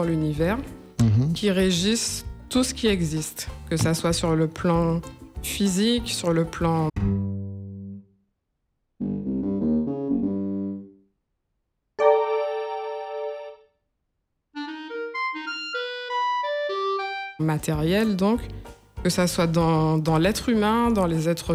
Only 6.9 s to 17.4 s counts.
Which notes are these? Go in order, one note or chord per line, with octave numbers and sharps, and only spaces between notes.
G2 G3
G1
C2
G2
D#2
C#3
F#1
G2
A4 D5 G5 A#5
D4
D#4
A#4
C6
D#4
F6
B4
B5
D5
G4
G5